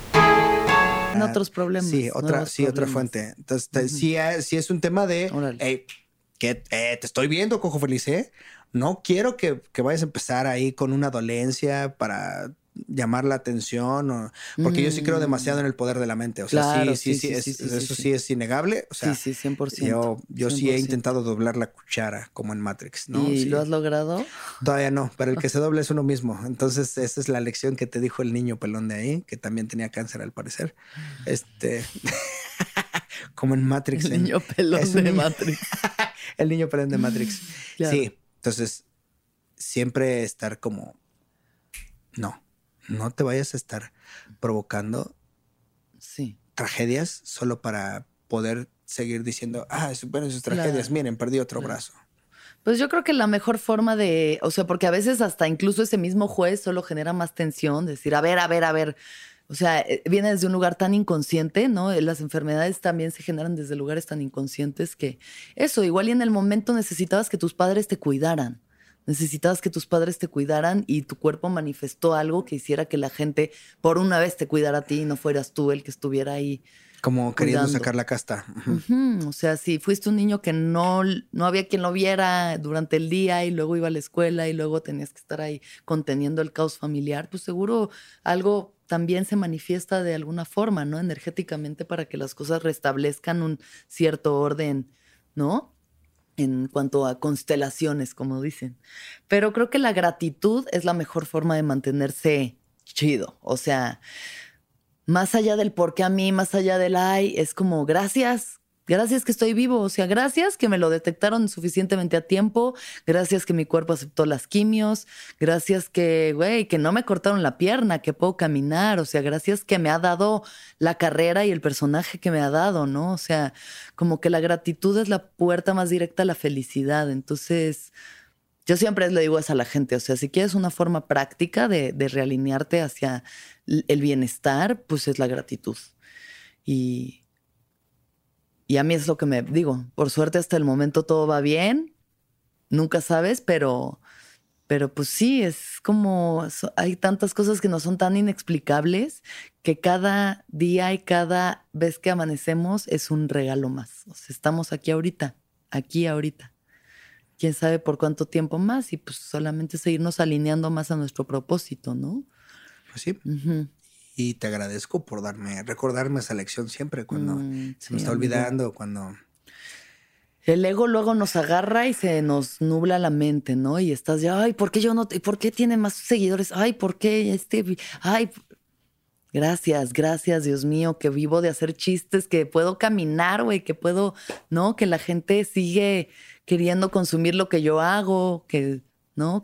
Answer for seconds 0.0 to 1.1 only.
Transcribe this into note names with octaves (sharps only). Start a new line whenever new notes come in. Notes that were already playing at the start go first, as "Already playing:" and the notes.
A3 E4 G#4 D5 D#5
F#3 C#5 A5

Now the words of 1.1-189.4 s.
Ten otros problemas. Sí, otra, sí, otra fuente. Entonces, si, es un tema de que eh, te estoy viendo, cojo feliz, ¿eh? No quiero que, vayas a empezar ahí con una dolencia para llamar la atención, o, porque yo sí creo demasiado en el poder de la mente. O sea, sí, sí, sí, eso sí, es innegable. O sea, sí, sí, 100%. Yo, yo sí he intentado doblar la cuchara, como en Matrix, ¿no? ¿Y lo has logrado? Todavía no, pero el que se doble es uno mismo. Entonces, esa es la lección que te dijo el niño pelón de ahí, que también tenía cáncer al parecer. Este, como en Matrix. El niño pelón de Matrix. el niño pelón de Matrix. Sí, entonces siempre estar como, no, no te vayas a estar provocando sí. tragedias solo para poder seguir diciendo, ah, superen sus tragedias, miren, perdí otro brazo. Pues yo creo que la mejor forma de, o sea, porque a veces hasta incluso ese mismo juez solo genera más tensión, decir, a ver, a ver, a ver, o sea, eh, viene desde un lugar tan inconsciente, ¿no? Las enfermedades también se generan desde lugares tan inconscientes que eso, igual y en el momento necesitabas que tus padres te cuidaran. Necesitabas que tus padres te cuidaran y tu cuerpo manifestó algo que hiciera que la gente por una vez te cuidara a ti y no fueras tú el que estuviera ahí. Como queriendo sacar la casta. O sea, si fuiste un niño que no, no había quien lo viera durante el día y luego iba a la escuela y luego tenías que estar ahí conteniendo el caos familiar, pues seguro algo también se manifiesta de alguna forma, ¿no? Energéticamente para que las cosas restablezcan un cierto orden, ¿no? En cuanto a constelaciones, como dicen. Pero creo que la gratitud es la mejor forma de mantenerse chido. O sea, más allá del por qué a mí, más allá del ay, es como gracias, Gracias que estoy vivo, o sea, gracias que me lo detectaron suficientemente a tiempo, gracias que mi cuerpo aceptó las quimios, gracias que, güey, que no me cortaron la pierna, que puedo caminar, o sea, gracias que me ha dado la carrera y el personaje que me ha dado, ¿no? O sea, como que la gratitud es la puerta más directa a la felicidad. Entonces, yo siempre le digo eso a la gente, o sea, si quieres una forma práctica de, de realinearte hacia el bienestar, pues es la gratitud. Y, y a mí es lo que me digo, por suerte hasta el momento todo va bien, nunca sabes, pero, pero pues sí, es como, hay tantas cosas que no son tan inexplicables que cada día y cada vez que amanecemos es un regalo más. O sea, estamos aquí ahorita, aquí ahorita. Quién sabe por cuánto tiempo más y pues solamente seguirnos alineando más a nuestro propósito, ¿no? Pues sí y te agradezco por darme, recordarme esa lección siempre cuando mm, se me está olvidando, cuando... El ego luego nos agarra y se nos nubla la mente, ¿no? Y estás ya, ay, ¿por qué yo no? ¿Por qué tiene más seguidores? Ay, ¿por qué este? Ay, gracias, gracias, Dios mío, que vivo de hacer chistes, que puedo caminar, güey, que puedo, ¿no? Que la gente sigue queriendo consumir lo que yo hago, que ¿no?